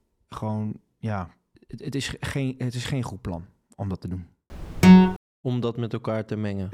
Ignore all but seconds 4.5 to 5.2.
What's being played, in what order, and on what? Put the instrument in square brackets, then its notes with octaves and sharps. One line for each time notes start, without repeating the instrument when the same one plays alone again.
[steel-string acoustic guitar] F#3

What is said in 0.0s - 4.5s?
gewoon, ja, het, het, is geen, het is geen goed plan om dat te doen.